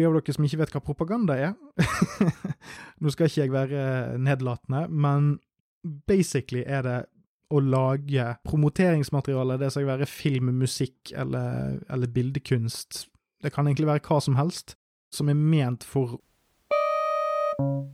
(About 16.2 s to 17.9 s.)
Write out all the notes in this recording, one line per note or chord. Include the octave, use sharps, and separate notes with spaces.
D5 D#5
C#3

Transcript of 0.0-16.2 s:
de av dere som ikke vet hva propaganda er Nå skal ikke jeg være nedlatende, men basically er det å lage promoteringsmateriale, det skal være film, musikk eller, eller bildekunst, det kan egentlig være hva som helst, som er ment for